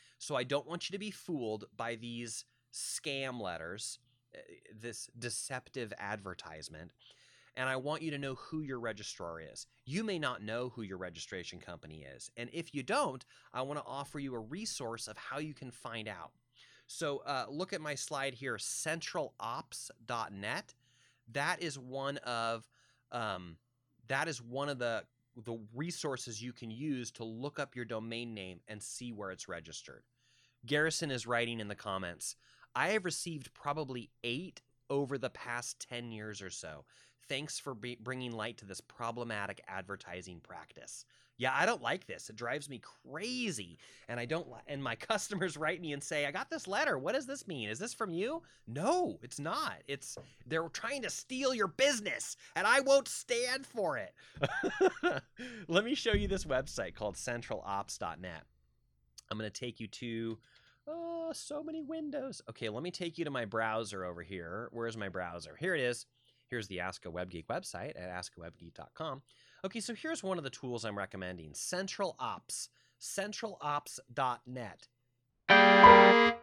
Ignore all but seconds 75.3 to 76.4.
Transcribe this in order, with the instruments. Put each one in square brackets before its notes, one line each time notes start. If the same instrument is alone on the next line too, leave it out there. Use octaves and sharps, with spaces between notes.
[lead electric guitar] G3 G5 [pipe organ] A#3 G#4
[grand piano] A#4 B5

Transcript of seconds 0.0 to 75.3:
So I don't want you to be fooled by these scam letters, eh, this deceptive advertisement. And I want you to know who your registrar is. You may not know who your registration company is. And if you don't, I want to offer you a resource of how you can find out. So uh, look at my slide here, centralops.net. That is one of um, that is one of the the resources you can use to look up your domain name and see where it's registered. Garrison is writing in the comments. I have received probably eight over the past 10 years or so. Thanks for bringing light to this problematic advertising practice. Yeah, I don't like this. It drives me crazy. And I don't li- and my customers write me and say, "I got this letter. What does this mean? Is this from you?" No, it's not. It's they're trying to steal your business, and I won't stand for it. Let me show you this website called centralops.net. I'm going to take you to Oh, so many windows. Okay, let me take you to my browser over here. Where's my browser? Here it is. Here's the Ask a WebGeek website at askawebgeek.com. Okay, so here's one of the tools I'm recommending Central Ops, centralops.net.